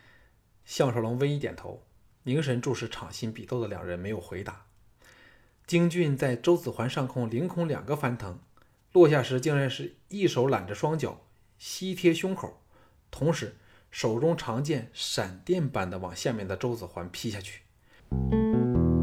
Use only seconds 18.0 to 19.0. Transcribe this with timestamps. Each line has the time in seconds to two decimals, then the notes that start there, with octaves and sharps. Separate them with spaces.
18.12 C2
18.32 A3
18.53 B2
18.75 E2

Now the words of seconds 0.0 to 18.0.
项少龙微一点头，凝神注视场心比斗的两人，没有回答。京俊在周子桓上空凌空两个翻腾，落下时竟然是一手揽着双脚，膝贴胸口，同时手中长剑闪电般的往下面的周子桓劈下去。